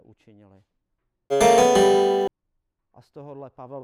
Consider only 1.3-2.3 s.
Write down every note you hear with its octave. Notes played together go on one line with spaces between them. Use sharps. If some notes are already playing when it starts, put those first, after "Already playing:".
Already playing: C#3
A3 A#3
B3
G3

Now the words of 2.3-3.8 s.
A z tohohle Pavel